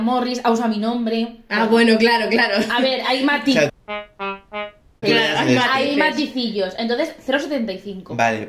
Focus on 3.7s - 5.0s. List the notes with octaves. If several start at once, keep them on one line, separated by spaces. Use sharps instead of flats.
G#3
G3
G#3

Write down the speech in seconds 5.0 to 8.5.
O sea, das hay, de hay maticillos. Entonces, 0,75. Vale,